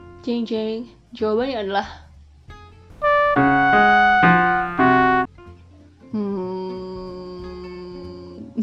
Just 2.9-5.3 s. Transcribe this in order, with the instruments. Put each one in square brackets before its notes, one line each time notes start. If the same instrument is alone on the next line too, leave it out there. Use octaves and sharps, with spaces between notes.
[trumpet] D5
[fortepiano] C#3 [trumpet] F#5
[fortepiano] G#3
F3 F4
[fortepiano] C3 [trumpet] F#4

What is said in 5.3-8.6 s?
hmm